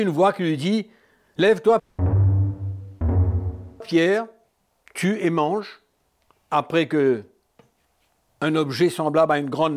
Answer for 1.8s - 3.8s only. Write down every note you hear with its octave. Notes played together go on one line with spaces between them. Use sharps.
F#2
G2
E2
F#2